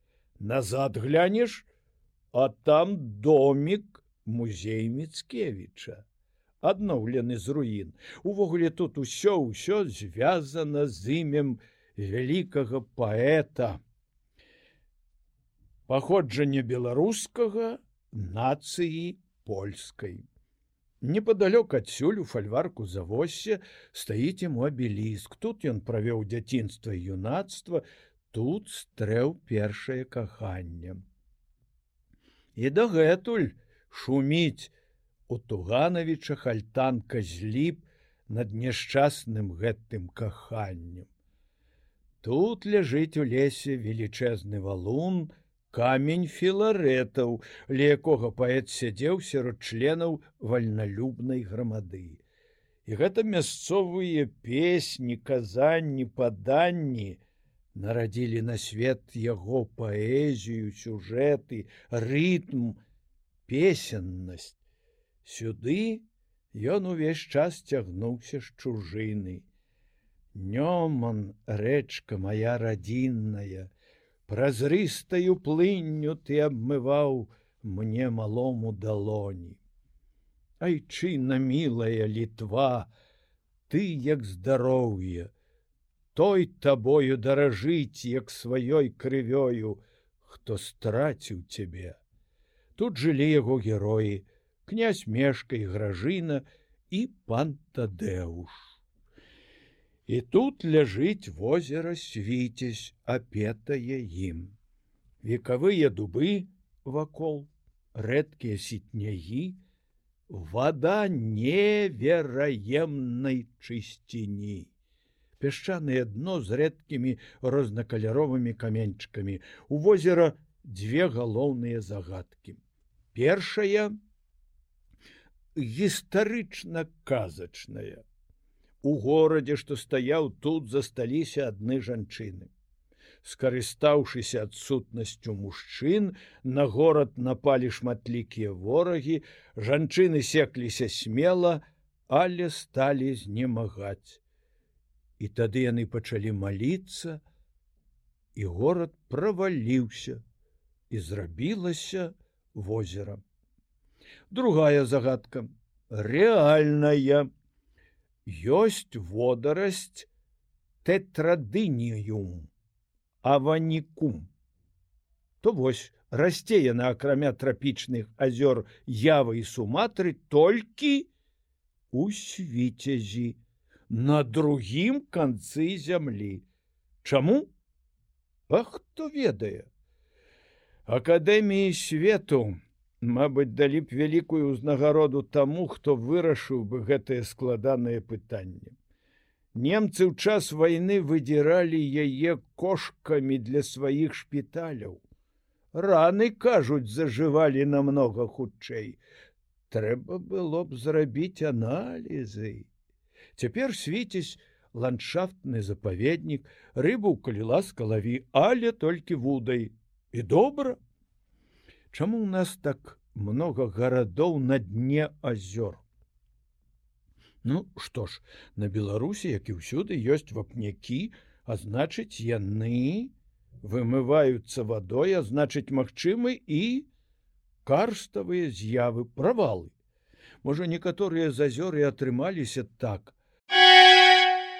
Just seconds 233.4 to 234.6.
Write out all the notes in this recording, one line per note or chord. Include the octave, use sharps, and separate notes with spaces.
F#4 F#5 G5 G#6 B6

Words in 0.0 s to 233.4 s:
Назад глянеш, а там домик музей міцкевіча адноўлены з руін. Увогуле тут усё ўсё звязана з імем вялікага паэта. Паходжанне беларускага нацыі польскай неподалёк адсюль у фальварку завосе стаіць ему абеліск тут ён правёў дзяцінства юнацтва тут стрэў першае каханне. І дагэтуль шуміць у тугановича хальтанка зліп над няшчасным гэтым каханнем. Тут ляжыць у лесе велічэзны валун камень філарэтаў, ля якога паэт сядзеў сярод членаў вальналюбнай грамады. І гэта мясцовыя песні, казанні, паданні нарадзілі на свет яго паэзію, сюжэты, рытм, песеннасць. Сюды ён увесь час цягнуўся з чужыны. Нёман рэчка моя радзінная, празрыстаю плынню ты абмываў мне малому далоні. Айчына мілая літва, ты як здароўе, той табою даражыць як сваёй крывёю, хто страціў цябе. Тут жылі яго героі, князь мешка і гражына і пан Тадэуш. І тут ляжыць возера свіцесь, апетае ім. Векавыя дубы вакол, рэдкія сітнягі, вода невераемнай чысціні. Пясчанае дно з рэдкімі рознакаляровымі каменьчыкамі. У возера дзве галоўныя загадкі. Першая гістарычна казачная У горадзе, што стаяў тут засталіся адны жанчыны. Скарыстаўшыся адсутнасцю мужчын, на горад напалі шматлікія ворагі, жанчыны секліся смела, але сталі знемагаць. І тады яны пачалі маліцца, і горад праваліўся і зрабілася возерам. Другая загадка рэальная ёсць водарасць тетрадыніум аванікум то вось расце яна акрамя трапічных азёр явы і суматры толькі у свіцязі на другім канцы зямлі. Чаму? А хто ведае? Акадэміі свету Мабыць, далі б вялікую ўзнагароду таму, хто вырашыў бы гэтае складанае пытанне. Немцы ў час вайны выдзіралі яе кошкамі для сваіх шпіталяў. Раны, кажуць, зажывалі намнога хутчэй. Трэба было б зрабіць аналізы. Цяпер свіцесь ландшафтны запаведнік, рыбу калі ласка лаві, але толькі вудай. І добра, Чаму ў нас так много гарадоў на дне азёр? Ну што ж, на Беларусі, як і ўсюды ёсць вапнякі, а значыць, яны вымываюцца вадой, а значыць, магчымы і карставыя з'явы правалы. Можа, некаторыя зазёры атрымаліся так.